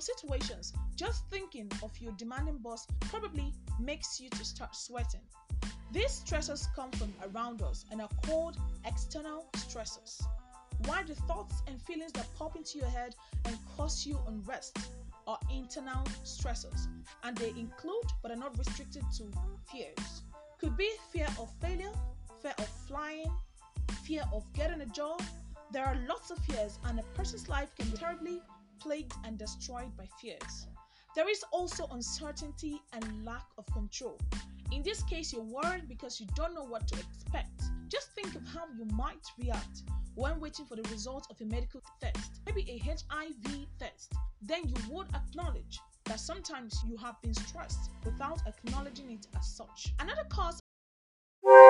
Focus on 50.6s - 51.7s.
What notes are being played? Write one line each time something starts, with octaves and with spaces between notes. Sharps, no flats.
G4 C5 G5 A#5